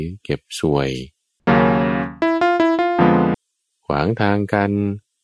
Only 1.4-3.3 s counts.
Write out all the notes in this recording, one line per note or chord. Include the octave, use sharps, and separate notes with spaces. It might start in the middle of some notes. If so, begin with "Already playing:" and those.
D#2 C#3 F#3 A#3 C#4
E4
F4
E4
F4
F2 D3 F3 G#3 B3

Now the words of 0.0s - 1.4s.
เก็บสวย